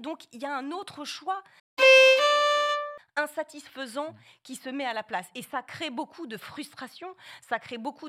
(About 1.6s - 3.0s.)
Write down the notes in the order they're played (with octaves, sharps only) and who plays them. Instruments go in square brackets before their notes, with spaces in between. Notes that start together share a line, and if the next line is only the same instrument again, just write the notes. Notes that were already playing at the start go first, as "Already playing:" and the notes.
[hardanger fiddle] C5
D5